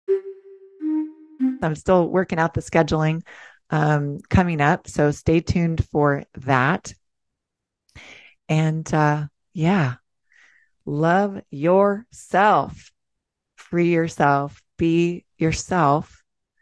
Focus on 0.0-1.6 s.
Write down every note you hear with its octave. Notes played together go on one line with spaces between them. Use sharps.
G4
D#4
C4